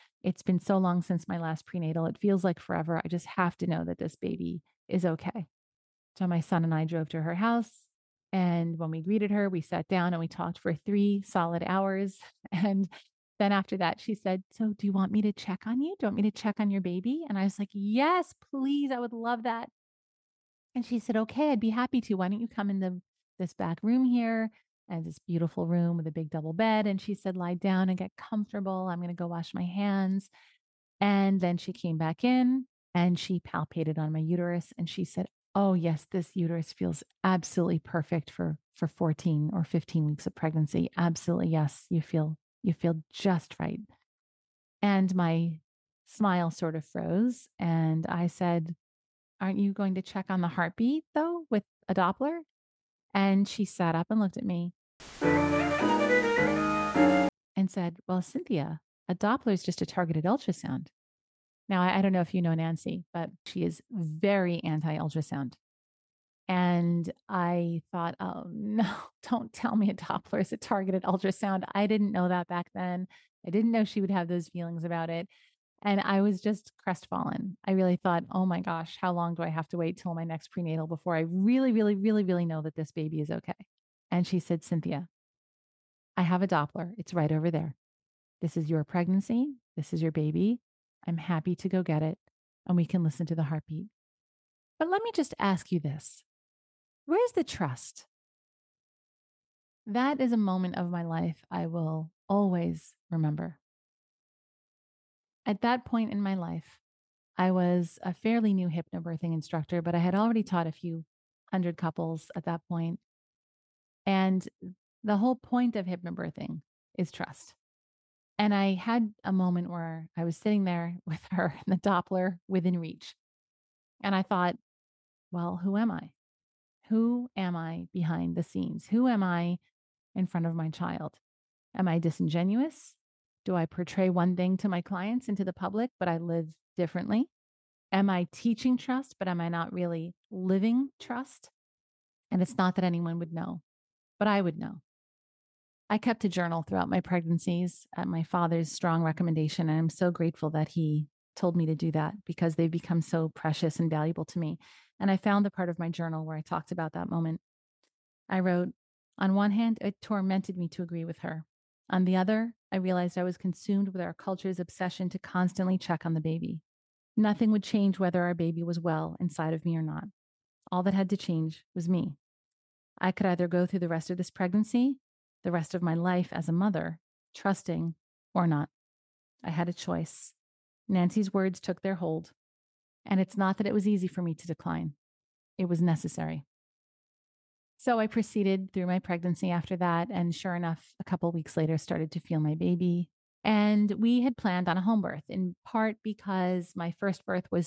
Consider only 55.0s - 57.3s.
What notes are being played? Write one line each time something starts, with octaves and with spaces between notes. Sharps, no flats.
F1 F2 D3 B4
D5
D5
F5
D5
A#2 G#3 B3 D#4 G#4 B5
A#5
D5
B4
A#4
D#2 D#3 G#3 B4
D5
D#5
F#2 D#3 F#3 D4 G#4 F5
F5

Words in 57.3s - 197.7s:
and said, Well, Cynthia, a Doppler is just a targeted ultrasound. Now, I, don't know if you know Nancy, but she is very anti ultrasound. And I thought, oh no, don't tell me a Doppler is a targeted ultrasound. I didn't know that back then. I didn't know she would have those feelings about it. And I was just crestfallen. I really thought, oh my gosh, how long do I have to wait till my next prenatal before I really, really, really, really know that this baby is okay? And she said, Cynthia, I have a Doppler. It's right over there. This is your pregnancy. This is your baby. I'm happy to go get it and we can listen to the heartbeat. But let me just ask you this Where's the trust? That is a moment of my life I will always remember. At that point in my life, I was a fairly new hypnobirthing instructor, but I had already taught a few hundred couples at that point. And the whole point of hypnobirthing is trust. And I had a moment where I was sitting there with her in the Doppler within reach. And I thought, well, who am I? Who am I behind the scenes? Who am I in front of my child? Am I disingenuous? Do I portray one thing to my clients and to the public, but I live differently? Am I teaching trust, but am I not really living trust? And it's not that anyone would know, but I would know. I kept a journal throughout my pregnancies at my father's strong recommendation. And I'm so grateful that he told me to do that because they've become so precious and valuable to me. And I found the part of my journal where I talked about that moment. I wrote, on one hand, it tormented me to agree with her. On the other, I realized I was consumed with our culture's obsession to constantly check on the baby. Nothing would change whether our baby was well inside of me or not. All that had to change was me. I could either go through the rest of this pregnancy, the rest of my life as a mother, trusting or not. I had a choice. Nancy's words took their hold. And it's not that it was easy for me to decline, it was necessary. So I proceeded through my pregnancy after that. And sure enough, a couple weeks later, started to feel my baby. And we had planned on a home birth in part because my first birth was